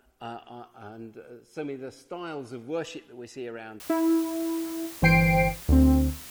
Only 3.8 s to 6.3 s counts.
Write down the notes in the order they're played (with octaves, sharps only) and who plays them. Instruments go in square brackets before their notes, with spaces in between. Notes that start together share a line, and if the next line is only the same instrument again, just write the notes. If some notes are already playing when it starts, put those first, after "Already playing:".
[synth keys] E4
G1 E3 C5 G5 C7 D7
D2 C4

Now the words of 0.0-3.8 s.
uh, uh, and uh, so many of the styles of worship that we see around